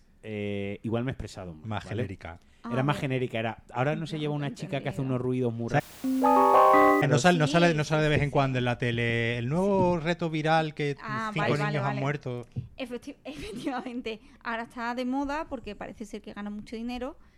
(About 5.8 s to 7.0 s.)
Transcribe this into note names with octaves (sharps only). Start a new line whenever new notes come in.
C4
B4 D5 G#5 A5 D#6
G4 A#5 C#6
C5 D#5 F#5 G5 C6 C#6
D4 G4 D#6 B6